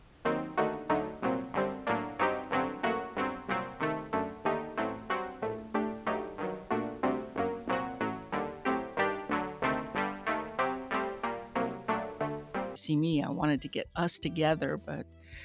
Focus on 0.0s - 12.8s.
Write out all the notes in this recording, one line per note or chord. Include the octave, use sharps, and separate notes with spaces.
D#2 D#3 F#3 C4 D#4
D#2 D3 A3 D#4 F#4
D2 D3 F#3 A3 D#4
C2 A#2 F#3 C4
F#2 D3 G3 C4
A2 F#3 A#3 D4
G2 F#3 C4 D#4 G4
A1 G2 D3 F#3 C4
A1 A2 F#3 A#3 F#4
G1 G2 F#3 C4
C2 A#2 F#3 C4
C3 D#3 A3
F#2 D3 A3
D#2 D3 A3 D#4 G4
A1 A2 F#3 A3 C4
G2 F#3 C4 F#4
A#1 A2 A3
A2 A3 D4 G4
G2 F#3 A3 D#4 G4
G2 D#3 F#3
A#2 A3 D4 F#4
D2 C3 G3 C4 F#4
G1 F#2 F#3 A#3
C2 A#2 F#3 C4 F#4
A1 A2 F#3
D#2 D3 G3
A2 F#3 C4 G4
G2 D#3 G3 D4 G4
D2 D3 F#3
D2 C3 D#3 A3 C4
G1 G2 D3 G3
D#2 D#3 A3
C3 F#3 C4 G4
A2 G3 C4 G4
A#2 G3 A#3
C2 C3 F#3 A#3
A#2 F#3 A3 D4
D2 D3 A3
A#2 G3 C4